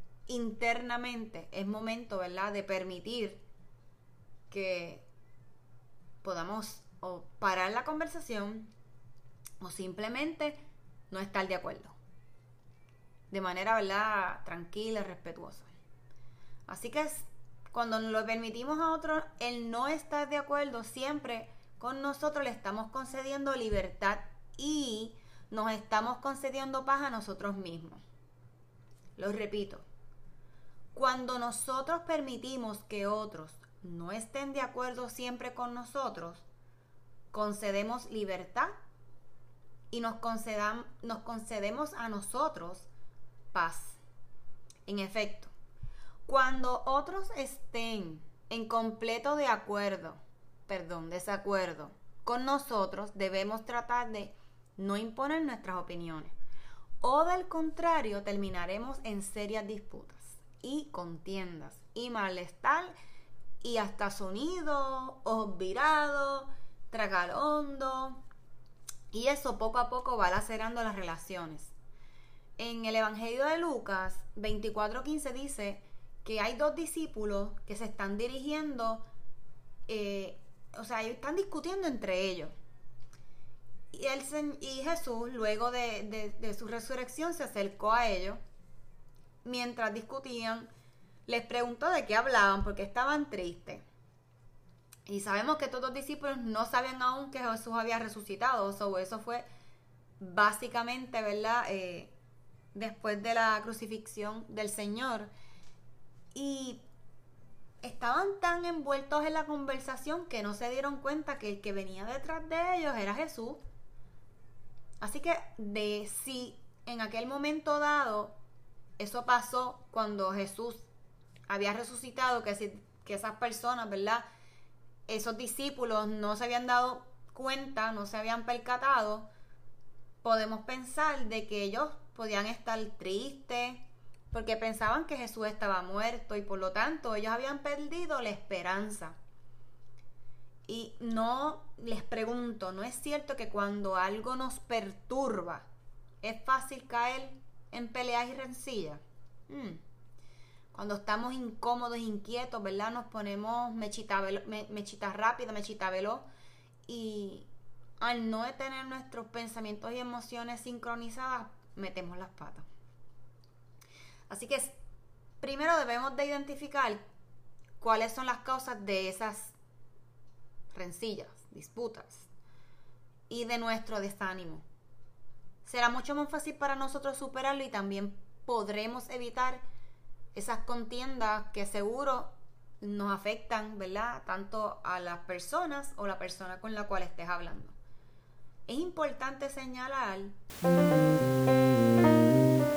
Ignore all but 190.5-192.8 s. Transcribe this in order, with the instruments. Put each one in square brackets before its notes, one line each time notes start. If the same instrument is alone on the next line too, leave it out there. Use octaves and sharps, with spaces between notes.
[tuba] F3 [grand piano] C4
[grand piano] D4
[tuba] D#3 [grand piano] C4
[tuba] C3
[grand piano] C4
[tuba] A#2
[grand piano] F4
D#4
[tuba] C3
[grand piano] D4